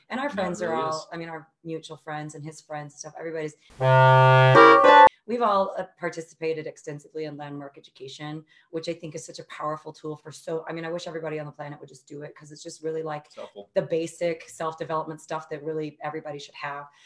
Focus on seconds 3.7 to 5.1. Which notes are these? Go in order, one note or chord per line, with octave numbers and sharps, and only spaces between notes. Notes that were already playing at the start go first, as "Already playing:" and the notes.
C3
C#3 E4 G4 A#4 C#5
D4 B4 C5 A5